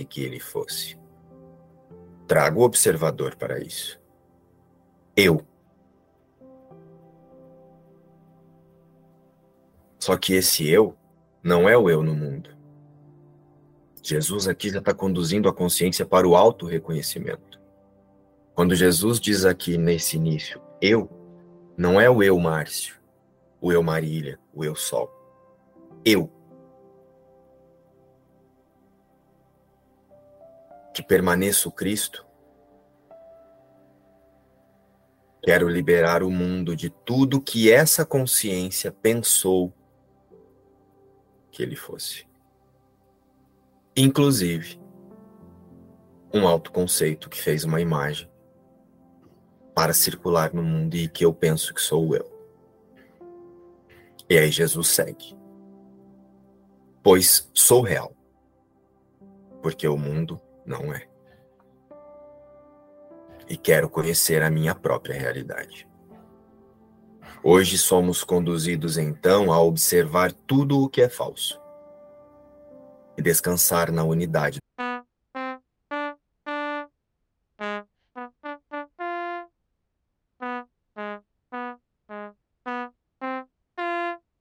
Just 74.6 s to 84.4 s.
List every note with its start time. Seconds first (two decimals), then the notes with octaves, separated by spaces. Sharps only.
74.79 B3
75.35 C4
75.91 D4
76.47 D4
77.60 G#3
78.16 B3
78.44 D4
78.72 D4
79.00 F4
80.42 B3
80.97 G#3
81.53 B3
82.10 G#3
82.66 B3
83.22 C4
83.78 F4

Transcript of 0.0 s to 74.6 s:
que ele fosse. Trago o observador para isso. Eu. Só que esse eu não é o eu no mundo. Jesus aqui já está conduzindo a consciência para o auto-reconhecimento. Quando Jesus diz aqui nesse início, eu, não é o eu Márcio, o eu Marília, o eu Sol. Eu. Que permaneço Cristo. Quero liberar o mundo de tudo que essa consciência pensou que ele fosse inclusive um autoconceito que fez uma imagem para circular no mundo e que eu penso que sou eu. E aí Jesus segue. Pois sou real, porque o mundo não é. E quero conhecer a minha própria realidade. Hoje somos conduzidos então a observar tudo o que é falso e descansar na unidade